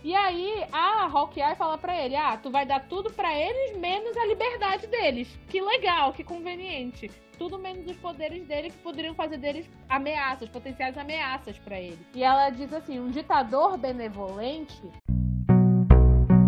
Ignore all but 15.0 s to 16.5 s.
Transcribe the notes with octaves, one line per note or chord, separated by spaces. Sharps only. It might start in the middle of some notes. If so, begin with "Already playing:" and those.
B1
B2 F#3
B1
B2 F#3